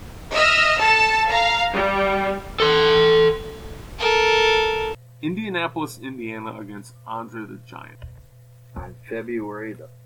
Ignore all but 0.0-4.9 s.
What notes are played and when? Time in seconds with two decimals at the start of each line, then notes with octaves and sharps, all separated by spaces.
0.33 D#5 E5 E6 F6
0.78 A4 A5
1.30 F5 A#5
1.72 G3
2.60 A4 C6
3.99 A4 A#4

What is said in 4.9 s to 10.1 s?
Indianapolis, Indiana, against Andre the Giant. On February the